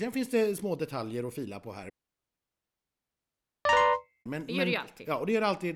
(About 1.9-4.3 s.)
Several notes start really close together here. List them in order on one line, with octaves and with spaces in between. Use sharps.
D5 A#5 B4 C6